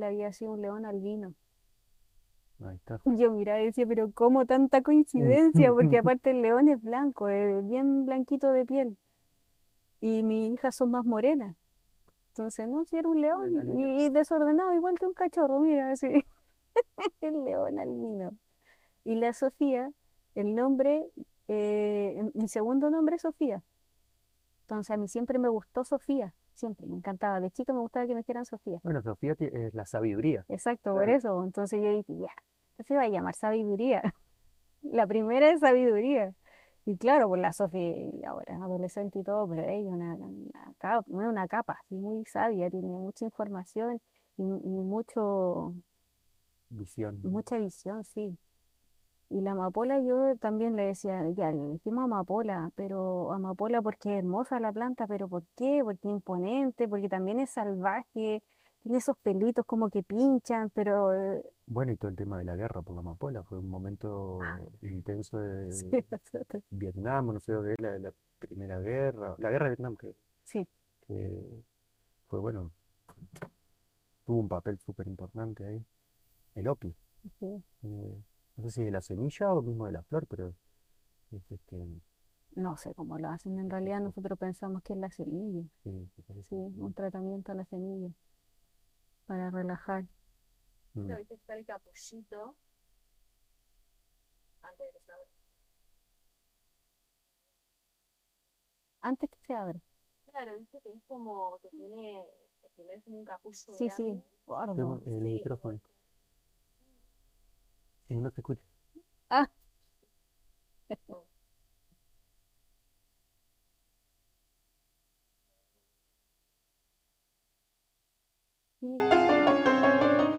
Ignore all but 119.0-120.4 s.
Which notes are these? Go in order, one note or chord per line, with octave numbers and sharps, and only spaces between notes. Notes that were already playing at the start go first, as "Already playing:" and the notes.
Already playing: G#4 F#5 G#5 A5
F4 F5
D4 D5
C#4 C#5
C4 C5
C#4 C#5
D4 D5
D#4 D#5